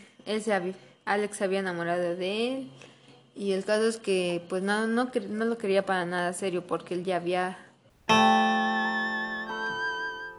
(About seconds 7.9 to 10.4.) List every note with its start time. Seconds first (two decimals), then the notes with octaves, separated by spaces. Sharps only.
8.10 F3 G3 A3 G4 A6
8.84 A#5
9.49 A4 B5 G6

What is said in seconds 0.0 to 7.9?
él se había, Alex se había enamorado de él y el caso es que pues no, no, no lo quería para nada serio porque él ya había